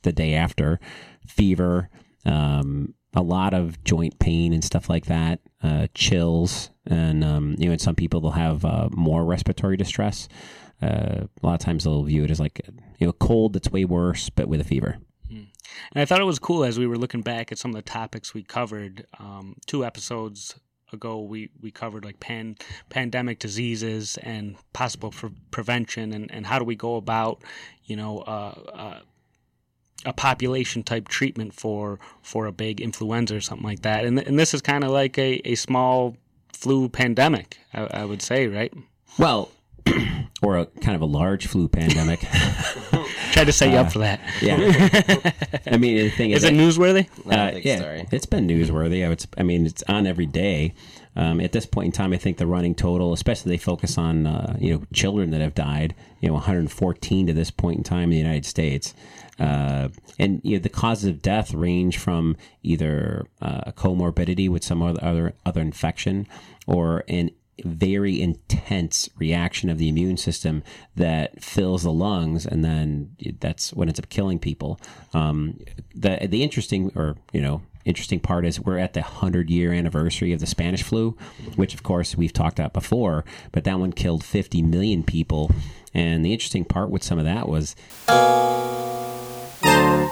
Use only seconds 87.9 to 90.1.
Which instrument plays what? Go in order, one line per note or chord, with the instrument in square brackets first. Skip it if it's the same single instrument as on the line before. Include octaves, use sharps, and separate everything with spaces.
[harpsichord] B2 A#3 [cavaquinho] F5 G#5
[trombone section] D2 D3 F#3 [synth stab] C5 A5 A#5 [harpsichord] C6 D#6